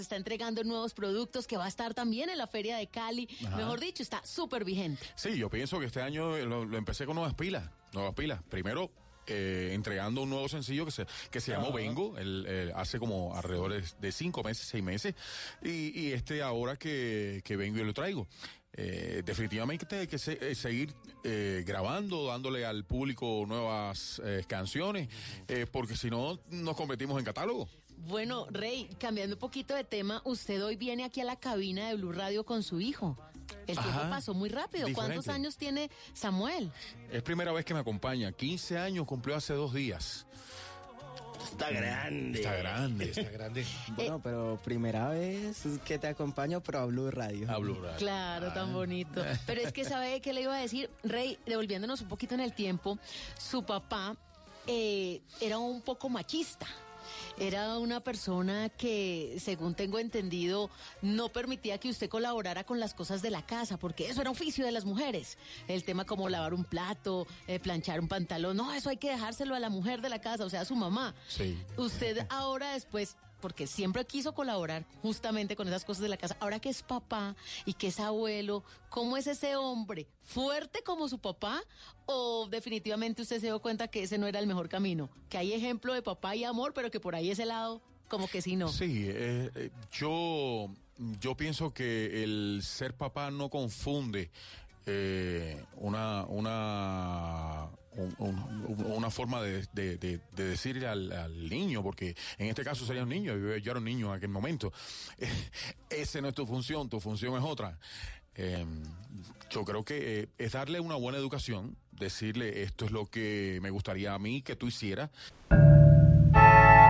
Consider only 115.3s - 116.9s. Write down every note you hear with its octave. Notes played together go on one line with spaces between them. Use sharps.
A1 D#2 D3 E3
A1 C#4 A4 E5 A5